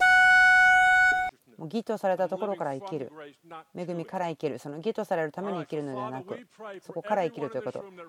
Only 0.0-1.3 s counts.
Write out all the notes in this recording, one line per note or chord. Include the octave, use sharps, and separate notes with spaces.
F#5